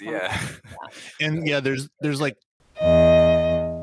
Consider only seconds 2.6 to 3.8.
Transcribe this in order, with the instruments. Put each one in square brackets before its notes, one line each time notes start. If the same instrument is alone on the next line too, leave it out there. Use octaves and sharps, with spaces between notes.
[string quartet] E2 D#5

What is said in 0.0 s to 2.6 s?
Yeah. And yeah, there's there's like